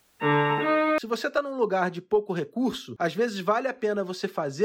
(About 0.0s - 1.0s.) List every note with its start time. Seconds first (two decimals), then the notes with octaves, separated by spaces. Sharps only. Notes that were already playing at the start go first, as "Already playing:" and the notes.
0.21 D3 A#5
0.61 D#4